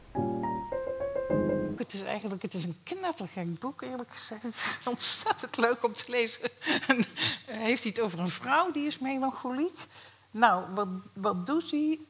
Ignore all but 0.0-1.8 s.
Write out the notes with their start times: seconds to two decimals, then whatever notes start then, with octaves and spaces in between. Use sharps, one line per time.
0.15 A#2 G3 C#4 G#5
0.43 A#5
0.72 C5
0.87 C5
1.00 C#5
1.15 C5
1.30 G1 F2 D#3 G#3 C5
1.49 C5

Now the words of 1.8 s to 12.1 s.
Het is eigenlijk het is een knettergek boek, eerlijk gezegd. Het is ontzettend leuk om te lezen. En, eh, heeft hij het over een vrouw die is melancholiek? Nou, wat, wat doet hij?